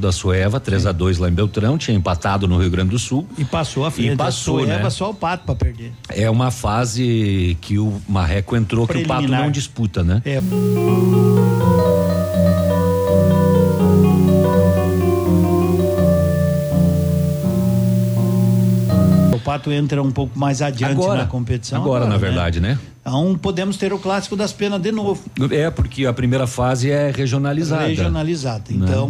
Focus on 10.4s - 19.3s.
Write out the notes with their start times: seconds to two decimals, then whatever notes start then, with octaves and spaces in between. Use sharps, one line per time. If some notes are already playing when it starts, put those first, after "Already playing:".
Already playing: A#2 F#3
10.52 G#4
10.76 F4
10.88 A#2 F#3 F#4
11.13 G#4
11.37 A#4
11.61 F#2 F3 B4
11.79 D#5
11.85 D5
12.10 D#5
12.34 F#2 F3 D5
12.46 D#5
12.58 D5
12.70 B4
13.07 F#2 D#3 F#3 D5
13.31 B4
13.55 A#4
13.80 F#2 D#3 F#3 G#4
14.04 F#4
14.28 D5
14.44 B4
14.53 F#2 F3 D5
14.77 F#4
15.01 F4
15.26 F#2 F3 D#4
15.44 F4
15.62 F#4
15.79 D5
15.98 F2 D3 F3 D5
16.71 F2 D3 F3
17.43 A#2 F#3
18.16 A#2 F#3
18.89 F#2 D#3 F#3 D#5
19.12 D#5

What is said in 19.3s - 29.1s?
o Pato entra um pouco mais adiante Agora, na competição. agora, na verdade, né? Então podemos ter o clássico das penas de novo. É, porque a primeira fase é regionalizada. Regionalizada. Então